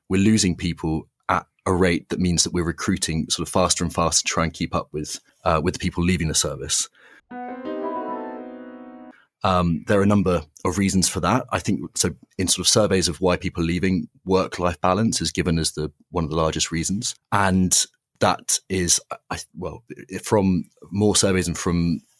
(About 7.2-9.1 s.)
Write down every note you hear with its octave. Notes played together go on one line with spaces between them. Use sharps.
B3 F#5
C4 C5
D#4 G4
E4 B5
F#4 A4
B3